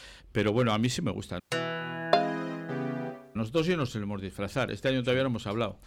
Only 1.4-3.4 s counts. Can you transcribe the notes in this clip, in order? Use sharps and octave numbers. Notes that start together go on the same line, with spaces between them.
B2 E3
G#3 C4 D#5 F5
C#3 B3 G4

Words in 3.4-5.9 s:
Nosotros sí nos solemos disfrazar. Este año todavía no hemos hablado.